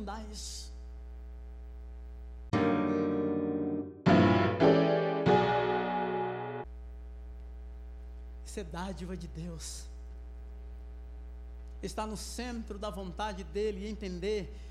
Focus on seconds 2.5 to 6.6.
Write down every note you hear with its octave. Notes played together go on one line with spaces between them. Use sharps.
F#2 D3 D#3 G3 A#3
B1 G2 A#2 F3 E4
E3 G#3 C#4 G4 A4 D5
B1 F#4 G#4 D5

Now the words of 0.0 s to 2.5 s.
dá isso.